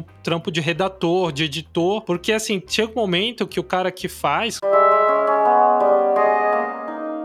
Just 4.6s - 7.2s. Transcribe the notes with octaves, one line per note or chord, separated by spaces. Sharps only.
G3
G#3 E5
G#3
C#4
C#4
B3
G3
G#3 D#5
A#3
D#4